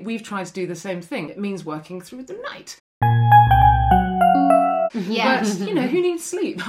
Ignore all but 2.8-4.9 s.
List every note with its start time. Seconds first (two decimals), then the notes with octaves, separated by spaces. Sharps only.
3.02 A#2 G#5
3.32 G#5
3.47 C2 G5
3.62 G#5
3.91 F#3 F#5
4.21 F5
4.35 C#4
4.50 E5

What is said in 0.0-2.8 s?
We've tried to do the same thing. It means working through the night.